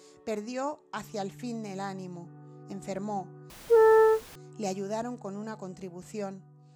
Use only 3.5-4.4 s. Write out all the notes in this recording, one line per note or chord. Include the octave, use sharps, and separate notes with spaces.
A#4
A4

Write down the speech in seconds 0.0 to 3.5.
perdió hacia el fin el ánimo, enfermó,